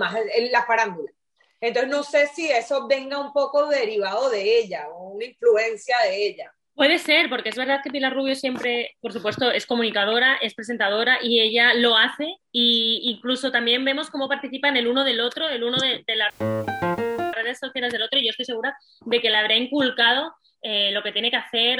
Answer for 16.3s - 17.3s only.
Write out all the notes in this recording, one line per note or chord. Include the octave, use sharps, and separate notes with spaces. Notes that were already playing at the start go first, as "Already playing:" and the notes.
A2
G5
F3
A#3
F4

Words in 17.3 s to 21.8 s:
redes sociales del otro. Y yo estoy segura de que le habrá inculcado eh, lo que tiene que hacer,